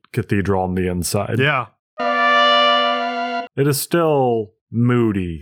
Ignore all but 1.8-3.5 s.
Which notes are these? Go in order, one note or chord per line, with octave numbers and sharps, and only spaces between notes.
B3 D5 F5